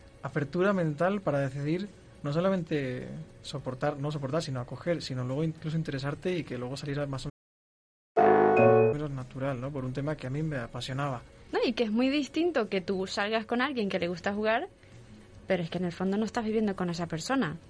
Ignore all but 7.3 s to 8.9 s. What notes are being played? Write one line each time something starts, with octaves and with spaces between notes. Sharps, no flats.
G#1 F#4 A4 F5
A#2 A3 C#5 D#7